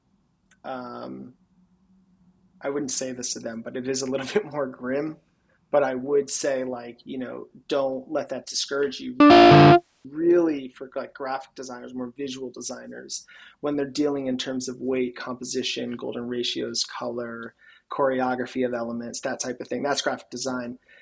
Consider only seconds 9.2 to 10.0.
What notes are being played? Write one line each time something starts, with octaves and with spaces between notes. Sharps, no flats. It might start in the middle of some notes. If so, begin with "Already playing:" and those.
Already playing: D4
F4
D3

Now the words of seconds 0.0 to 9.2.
um, I wouldn't say this to them, but it is a little bit more grim. But I would say, like, you know, don't let that discourage you.